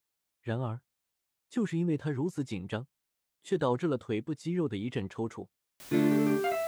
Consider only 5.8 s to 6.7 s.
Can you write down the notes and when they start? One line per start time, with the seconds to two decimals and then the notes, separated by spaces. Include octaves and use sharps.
5.91 D3 A3 D4 F4
6.02 F4
6.11 G4
6.19 A4
6.27 G4
6.44 F5
6.52 E5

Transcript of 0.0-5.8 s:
然而，就是因为他如此紧张。却导致了腿部肌肉的一阵抽搐。